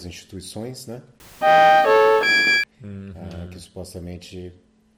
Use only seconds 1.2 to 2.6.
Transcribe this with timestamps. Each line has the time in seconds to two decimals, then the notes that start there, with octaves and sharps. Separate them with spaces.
1.43 D#5 G5
1.87 A4 C#5
2.24 G#6 D7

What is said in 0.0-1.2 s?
instituições, né?